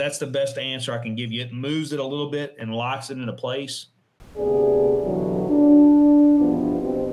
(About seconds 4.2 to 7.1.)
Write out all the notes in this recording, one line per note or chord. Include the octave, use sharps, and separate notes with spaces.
D2 C3 B3 G#4 D5
G2 B2 D3 E3 F#3
D4
E2 G2 B2 F3 B3
B2 C4 G4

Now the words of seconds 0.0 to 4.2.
That's the best answer I can give you. It moves it a little bit and locks it into place.